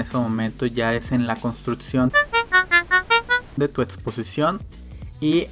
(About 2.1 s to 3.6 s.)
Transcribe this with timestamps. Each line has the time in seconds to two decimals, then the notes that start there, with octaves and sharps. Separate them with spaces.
2.14 D5
2.34 A#4
2.53 F#4
2.72 F4
2.91 F#4
3.11 A#4
3.30 B4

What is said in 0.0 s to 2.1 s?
ese momento ya es en la construcción